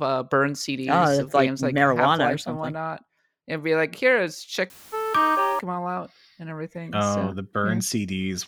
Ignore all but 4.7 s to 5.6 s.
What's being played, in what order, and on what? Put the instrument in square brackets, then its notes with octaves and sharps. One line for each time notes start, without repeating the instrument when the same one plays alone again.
[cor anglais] A4
[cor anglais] D#4 [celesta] D6 [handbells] G6
[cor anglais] G4 [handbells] C#5 A#5